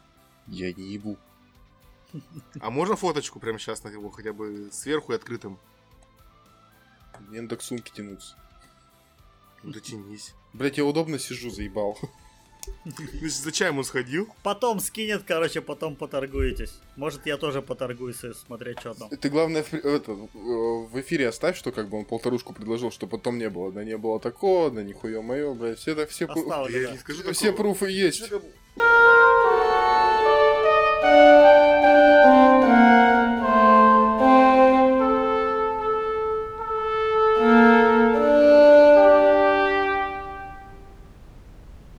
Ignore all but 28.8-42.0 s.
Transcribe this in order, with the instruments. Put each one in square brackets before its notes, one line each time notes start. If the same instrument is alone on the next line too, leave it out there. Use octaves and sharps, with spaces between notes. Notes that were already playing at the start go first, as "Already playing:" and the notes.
Already playing: [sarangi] A#4
[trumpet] C5
[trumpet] F#4 [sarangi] A4
[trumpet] D5
D#5
[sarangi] D4 [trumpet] F#5
[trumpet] G5
[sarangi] D4 [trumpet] G5
[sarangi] C4
[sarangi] A#3 [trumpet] F#5
[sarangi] A3 [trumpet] C5
[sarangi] C4 [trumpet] C5
[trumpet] A4
A4
A4
[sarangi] A#3
D4
[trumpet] G4